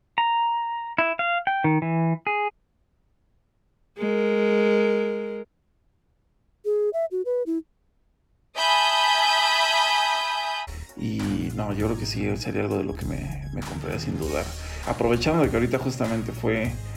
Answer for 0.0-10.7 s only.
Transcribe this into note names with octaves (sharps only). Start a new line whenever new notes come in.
A#5
E4
F5
G5
D#3
E3
G#4
G#3 A#4
G#4
E5
F#4
B4
E4
E5 G#5 A5 B5 D#6 G6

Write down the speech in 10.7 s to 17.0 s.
Y no, yo creo que sí sería algo de lo que me, me compraría sin dudar. Aprovechando de que ahorita justamente fue